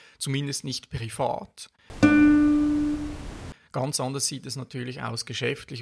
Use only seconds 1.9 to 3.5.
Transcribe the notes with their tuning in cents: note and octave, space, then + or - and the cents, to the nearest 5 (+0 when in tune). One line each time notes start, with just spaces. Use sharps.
D4 +20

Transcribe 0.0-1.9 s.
zumindest nicht privat.